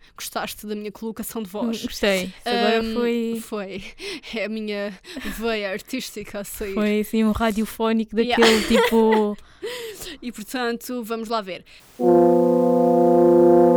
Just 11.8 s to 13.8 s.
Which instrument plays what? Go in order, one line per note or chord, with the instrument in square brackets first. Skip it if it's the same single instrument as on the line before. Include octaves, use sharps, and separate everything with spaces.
[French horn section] F3 B3 F4